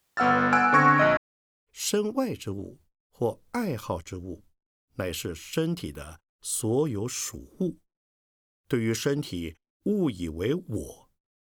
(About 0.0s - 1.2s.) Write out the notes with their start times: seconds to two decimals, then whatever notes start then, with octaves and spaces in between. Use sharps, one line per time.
0.17 G1 B3 F#5 E6 F6 A6
0.52 F#5 G#5 E6 F#6 D7
0.73 D3 C4 C#6 G#6 A#6
0.98 A#1 D#5 D7